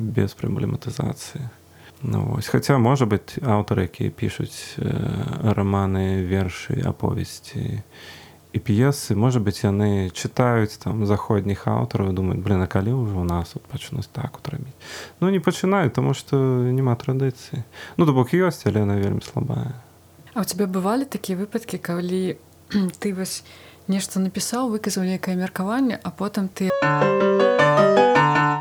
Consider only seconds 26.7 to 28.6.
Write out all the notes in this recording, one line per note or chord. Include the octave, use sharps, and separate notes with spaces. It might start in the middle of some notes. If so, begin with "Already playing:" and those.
Already playing: C#5
D3
G3 C5
G3
B3 C#5
D3 D5
G3 D#5
B3 G#5
D3 A#5
D3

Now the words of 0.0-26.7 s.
без праблематызацыі ну, вось хаця можа быць аўтары якія пішуць э, раманы вершы аповесці і і п'есы можа быць яны чытаюць там заходніх аўтараў думаюць блин а калі ўжо у нас пачнуць так вот рабіць ну не пачынаю тому что няма традыцыі ну то бок ёсць але она вельмі слабая. А у тебя бывалі такія выпадкі калі ты вось нешта напісаў выказаў нейкае меркаванне а потым ты